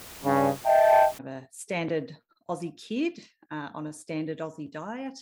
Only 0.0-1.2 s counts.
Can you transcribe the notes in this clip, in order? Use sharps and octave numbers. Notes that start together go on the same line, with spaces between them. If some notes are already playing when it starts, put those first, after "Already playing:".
G2 C#3
D#5 E5 G5 A5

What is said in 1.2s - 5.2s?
of a standard Aussie kid uh, on a standard Aussie diet.